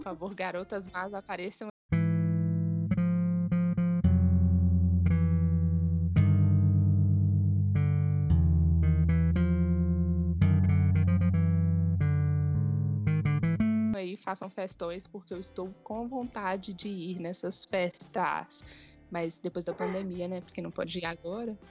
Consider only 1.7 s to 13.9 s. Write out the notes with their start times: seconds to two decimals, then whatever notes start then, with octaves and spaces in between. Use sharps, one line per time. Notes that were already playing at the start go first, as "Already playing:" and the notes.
1.92 G#2 E3
2.91 F#3
2.97 F3
3.52 F3
3.78 F3
4.04 F2 C3 F#3
5.06 D#3
5.10 E3
6.16 G2 D3 D#3
7.75 D3
8.29 E2 C3
8.83 D#3
9.09 E3
9.36 F3
10.41 F#2 D3 D#3
10.63 D#3
10.69 D3
10.95 D#3
11.07 F3
11.21 F3
11.34 E3
12.01 D3
12.54 G#2
13.07 D#3
13.25 D3
13.43 E3
13.60 A3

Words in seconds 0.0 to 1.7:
favor, garotas más, apareçam